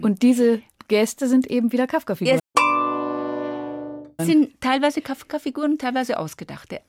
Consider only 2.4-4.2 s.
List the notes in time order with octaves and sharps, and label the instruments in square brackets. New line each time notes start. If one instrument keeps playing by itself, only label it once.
[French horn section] D2 B2 D4 [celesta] B5 C6 E7 [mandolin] D6